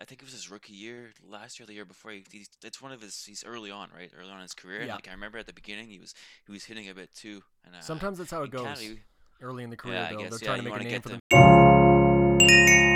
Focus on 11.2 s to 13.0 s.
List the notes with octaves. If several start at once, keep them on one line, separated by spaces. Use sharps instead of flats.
C#2 C#3 F3 C#4 F4 C#7 F7
F7
A#6 D#7
C#7 F7